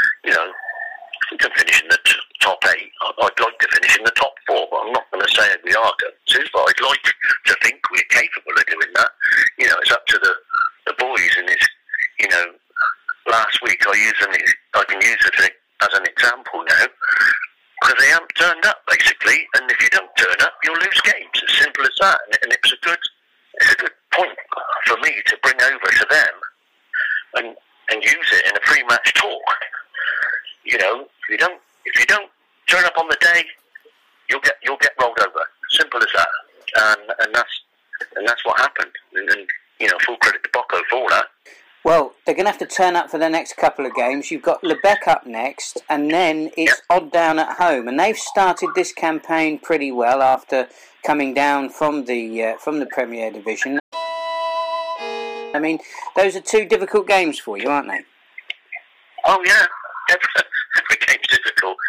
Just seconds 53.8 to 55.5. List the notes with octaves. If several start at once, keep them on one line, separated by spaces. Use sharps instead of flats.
E5 B5
A#3 G#4